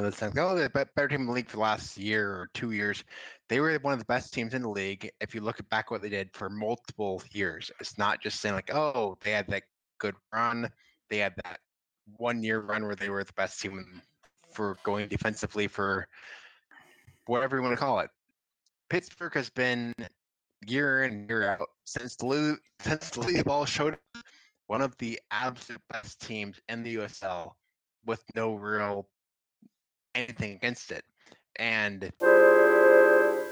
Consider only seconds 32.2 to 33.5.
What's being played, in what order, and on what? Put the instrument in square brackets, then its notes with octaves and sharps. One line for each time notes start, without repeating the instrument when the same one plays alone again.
[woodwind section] G3 D4 E4 F4 G#4 C5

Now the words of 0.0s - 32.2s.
those things, oh, they're the be- better team in the league for the last year or two years. They were one of the best teams in the league. If you look back what they did for multiple years, it's not just saying like, oh, they had that good run. They had that one year run where they were the best team for going defensively for whatever you want to call it. Pittsburgh has been year in year out since the Lou, since league ball showed up, one of the absolute best teams in the USL with no real anything against it, and